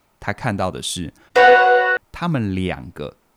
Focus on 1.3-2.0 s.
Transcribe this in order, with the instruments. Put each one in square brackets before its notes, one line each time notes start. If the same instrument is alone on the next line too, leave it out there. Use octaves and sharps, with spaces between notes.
[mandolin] F#4 C#5 F#5 [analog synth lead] B4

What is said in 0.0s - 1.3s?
他看到的是